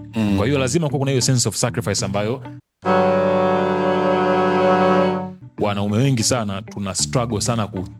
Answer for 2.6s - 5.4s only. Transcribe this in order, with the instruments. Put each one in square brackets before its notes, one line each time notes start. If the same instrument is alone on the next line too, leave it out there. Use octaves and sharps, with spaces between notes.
[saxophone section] G2 D3 F#3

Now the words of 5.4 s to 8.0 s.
wanaume wengi sana tuna struggle sana